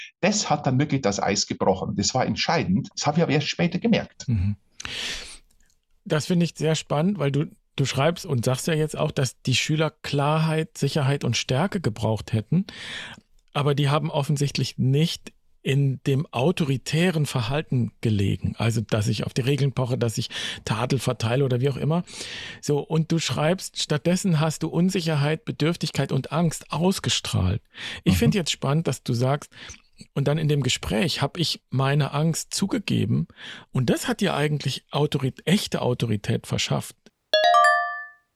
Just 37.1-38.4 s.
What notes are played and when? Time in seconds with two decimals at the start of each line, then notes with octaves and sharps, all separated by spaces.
37.34 D#5
37.44 F5
37.54 D6
37.64 A6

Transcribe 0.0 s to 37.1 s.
Das hat dann wirklich das Eis gebrochen. Das war entscheidend. Das habe ich aber erst später gemerkt. Mhm. Das finde ich sehr spannend, weil du, du schreibst und sagst ja jetzt auch, dass die Schüler Klarheit, Sicherheit und Stärke gebraucht hätten. Aber die haben offensichtlich nicht in dem autoritären Verhalten gelegen. Also, dass ich auf die Regeln poche, dass ich Tadel verteile oder wie auch immer. So, und du schreibst, stattdessen hast du Unsicherheit, Bedürftigkeit und Angst ausgestrahlt. Ich mhm. finde jetzt spannend, dass du sagst, und dann in dem Gespräch habe ich meine Angst zugegeben und das hat dir eigentlich Autorität, echte Autorität verschafft.